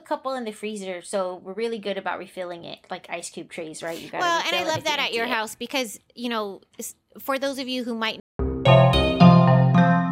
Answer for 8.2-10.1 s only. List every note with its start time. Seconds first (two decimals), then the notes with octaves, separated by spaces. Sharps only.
8.39 C2
8.65 C3 F3 C#5
8.93 C2 D#5
9.20 C3 F3 F5
9.47 C3
9.74 F3 C4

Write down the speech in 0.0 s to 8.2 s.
couple in the freezer, so we're really good about refilling it, like ice cube trays, right? You got Well, and I love that at your house because you know. For those of you who might